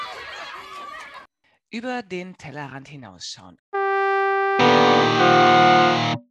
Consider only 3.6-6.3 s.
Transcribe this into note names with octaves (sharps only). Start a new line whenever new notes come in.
G4
A#2 D3 D#3 B3
F3 F#5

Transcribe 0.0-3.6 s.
Über den Tellerrand hinausschauen.